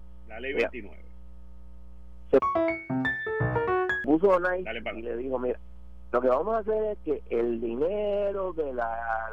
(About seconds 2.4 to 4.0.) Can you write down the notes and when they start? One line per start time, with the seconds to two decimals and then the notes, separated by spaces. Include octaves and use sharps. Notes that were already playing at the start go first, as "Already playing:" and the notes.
2.42 C#6
2.55 E4
2.68 C#7
2.90 C3
3.05 A6
3.26 A4
3.40 B1
3.55 A#4
3.68 F#4
3.89 G#6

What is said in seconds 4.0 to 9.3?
puso nice y le dijo: Mira, lo que vamos a hacer es que el dinero de la